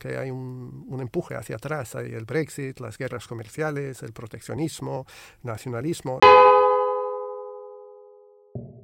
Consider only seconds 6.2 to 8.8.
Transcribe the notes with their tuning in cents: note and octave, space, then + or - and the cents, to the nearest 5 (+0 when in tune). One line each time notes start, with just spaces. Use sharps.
G#4 +0 B4 +35 G#5 +25